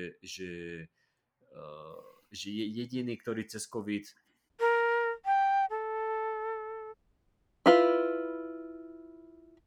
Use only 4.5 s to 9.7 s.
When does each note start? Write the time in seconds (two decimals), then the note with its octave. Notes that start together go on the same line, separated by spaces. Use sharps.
4.60 A#4
5.25 G5
5.70 A4
7.66 E4 F4 B4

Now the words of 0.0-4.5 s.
že, uh, že jediný, ktorý cez COVID